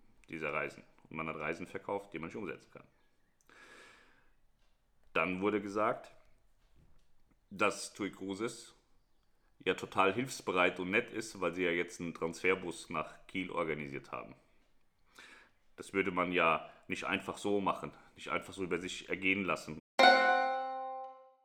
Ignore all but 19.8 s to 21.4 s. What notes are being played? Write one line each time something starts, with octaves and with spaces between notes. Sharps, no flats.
C4 F#5